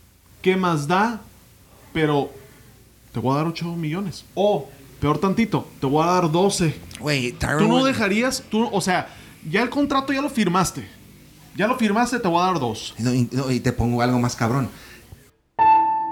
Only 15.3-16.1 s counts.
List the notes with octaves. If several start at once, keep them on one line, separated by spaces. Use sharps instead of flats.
A5